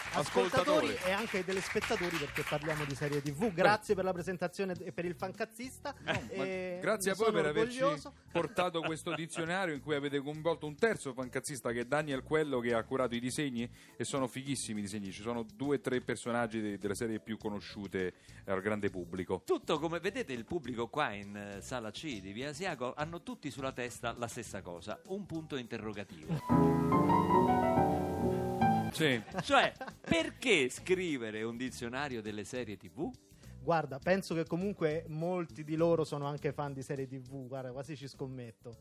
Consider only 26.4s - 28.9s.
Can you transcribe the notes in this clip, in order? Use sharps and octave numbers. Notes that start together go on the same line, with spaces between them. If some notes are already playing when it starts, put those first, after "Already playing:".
Already playing: B5
E2 C#3 E3
G2 D3 F3 C6
A#5
B5
B5
E2 B2 F#3 A#5
F#5
E5
F2 D3 F#3 G5
E2 B2 F#3
A2 E3 G5